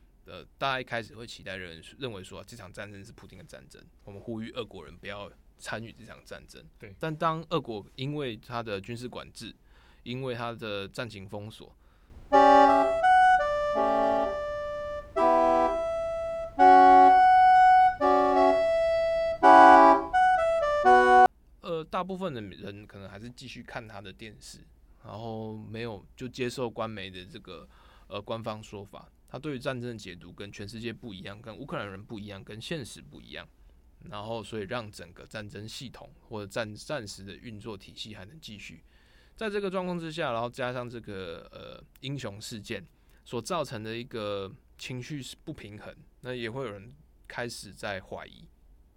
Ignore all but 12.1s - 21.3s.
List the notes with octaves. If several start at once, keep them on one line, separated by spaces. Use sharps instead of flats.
C#4 G4 D5
E5
F#5
D5
A3 C#4 G4
B3 E4 G4 E5
C#4 F#4 F#5
C#4 F#4 D5
E5
C#4 E4 G4 F#5
F#5
E5
D5
B3 F#4 F#5